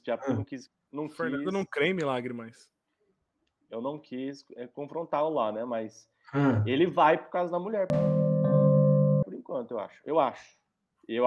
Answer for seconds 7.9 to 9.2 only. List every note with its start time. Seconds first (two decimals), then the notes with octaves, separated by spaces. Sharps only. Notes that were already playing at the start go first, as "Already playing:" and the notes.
Already playing: D#3 G3 B3 C5 D5
8.44 D3 G3 C4 C5 D5